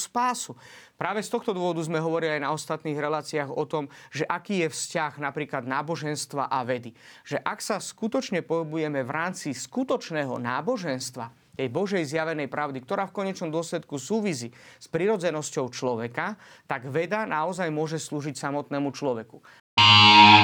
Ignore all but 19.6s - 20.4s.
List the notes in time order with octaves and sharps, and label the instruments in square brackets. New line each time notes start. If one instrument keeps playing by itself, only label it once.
[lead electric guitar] G#2